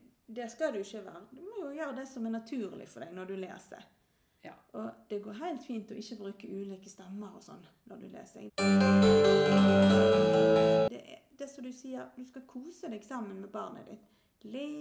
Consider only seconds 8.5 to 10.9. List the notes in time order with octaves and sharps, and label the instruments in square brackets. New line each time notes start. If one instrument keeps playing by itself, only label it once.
[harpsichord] G2 D5
G2 C5
D3 A4
D3 G4
G2
C4
D4
G2
D4
A2 E4
E3
A2
E3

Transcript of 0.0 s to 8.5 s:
det skal jo ikke være. Du må jo gjøre det som er naturlig for deg når du leser. Ja. Og det går helt fint å ikke bruke ulike stemmer og sånn når du leser.